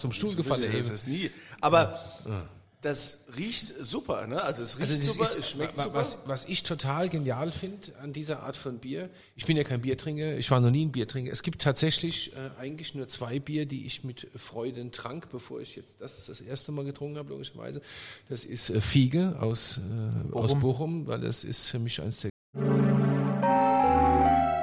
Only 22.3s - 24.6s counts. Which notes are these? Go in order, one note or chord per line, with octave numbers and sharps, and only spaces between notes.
C#3 G3 A3
C4 A4 C#5 A#5 E6
D#2 C#4 F#4 B4 G#5
E5 F5 G5